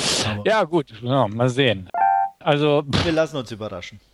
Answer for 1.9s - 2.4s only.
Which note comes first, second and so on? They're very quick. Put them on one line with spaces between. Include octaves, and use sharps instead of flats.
F5 A5 G5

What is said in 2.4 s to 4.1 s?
Also, wir lassen uns überraschen.